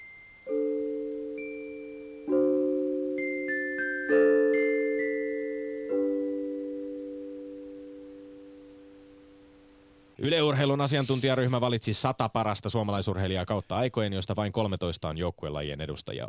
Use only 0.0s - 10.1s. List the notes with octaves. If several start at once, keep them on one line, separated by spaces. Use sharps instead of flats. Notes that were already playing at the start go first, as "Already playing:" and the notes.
Already playing: C7
D4 A4 C5
D7
D4 F#4 C5
C7
A6
G6
D4 A4 C5 A6
C7
B6
D4 G4 B4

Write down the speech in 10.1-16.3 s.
Yleurheilun asiantuntijaryhmä valitsi sata parasta suomalaisurheilijaa kautta aikojen, joista vain 13 on joukkuelajien edustajia.